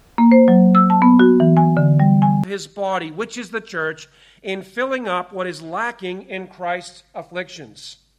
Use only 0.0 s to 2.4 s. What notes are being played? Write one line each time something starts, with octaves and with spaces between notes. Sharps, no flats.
A#3
C5
F#3
E6
A5
B3
F#4
E3
G#5
D3
G3
G#5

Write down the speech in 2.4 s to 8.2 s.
his body, which is the church, in filling up what is lacking in Christ's afflictions.